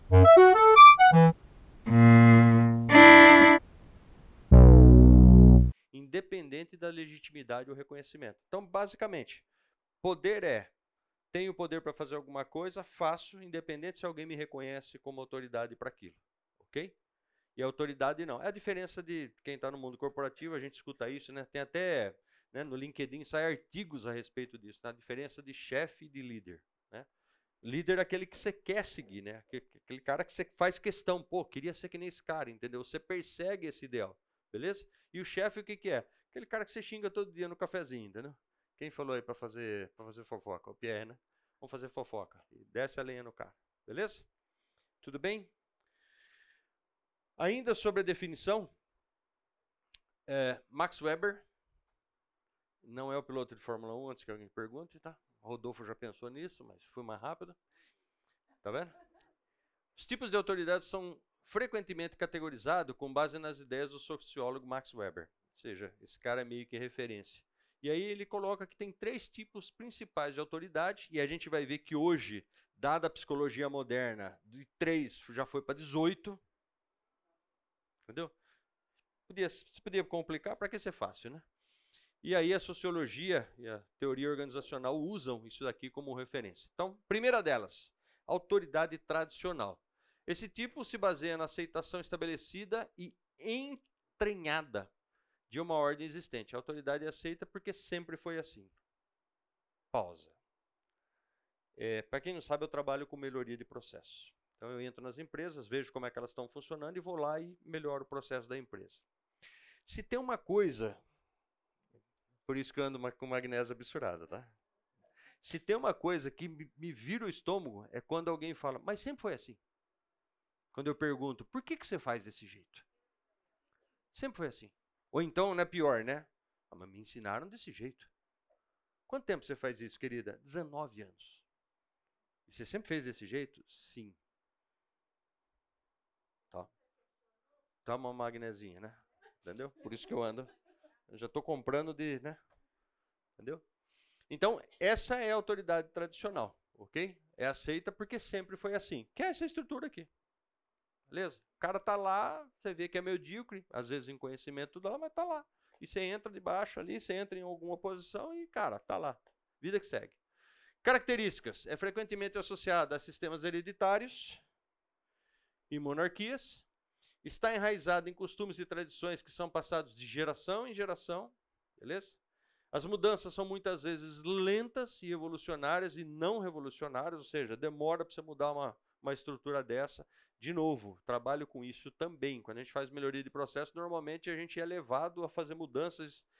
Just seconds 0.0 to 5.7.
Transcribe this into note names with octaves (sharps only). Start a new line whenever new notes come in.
F#2
E5
F#4
A4
D6
F#5
E3
A#2
D4 E4
B1